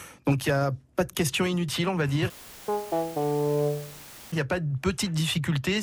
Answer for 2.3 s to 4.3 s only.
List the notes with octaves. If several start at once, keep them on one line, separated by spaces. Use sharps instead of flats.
G#3
E3
D3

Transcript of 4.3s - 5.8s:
Il n'y a pas de petites difficultés.